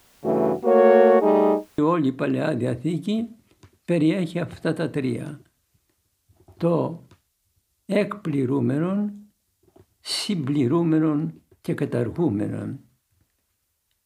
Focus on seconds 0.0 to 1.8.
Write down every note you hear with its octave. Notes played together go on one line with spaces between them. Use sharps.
G2 C#3 E3 A3 F#4
A3 A#3 F#4 A#4 C#5
G3 A3 D#4 G#4